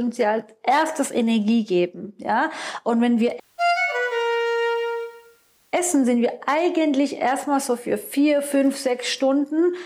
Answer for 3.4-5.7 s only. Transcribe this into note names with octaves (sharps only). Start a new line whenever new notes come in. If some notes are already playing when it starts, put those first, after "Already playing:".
F5
F#5
D5
B4
A#4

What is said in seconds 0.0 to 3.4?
uns ja als erstes Energie geben. Ja? Und wenn wir